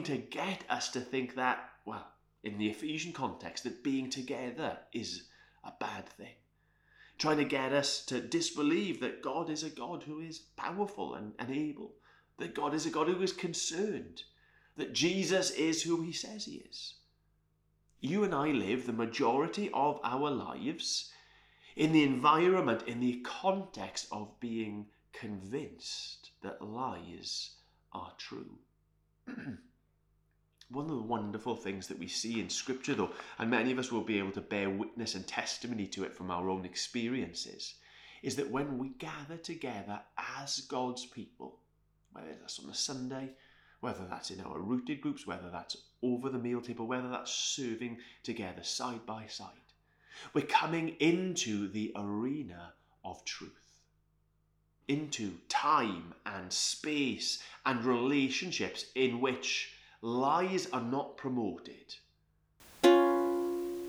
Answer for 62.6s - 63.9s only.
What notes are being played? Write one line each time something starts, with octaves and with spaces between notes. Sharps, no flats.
C#4 F4 B4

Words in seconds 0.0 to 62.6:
to get us to think that, well, in the Ephesian context, that being together is a bad thing. Trying to get us to disbelieve that God is a God who is powerful and, and able, that God is a God who is concerned, that Jesus is who he says he is. You and I live the majority of our lives in the environment, in the context of being convinced that lies are true. One of the wonderful things that we see in Scripture, though, and many of us will be able to bear witness and testimony to it from our own experiences, is that when we gather together as God's people, whether that's on a Sunday, whether that's in our rooted groups, whether that's over the meal table, whether that's serving together side by side, we're coming into the arena of truth, into time and space and relationships in which lies are not promoted,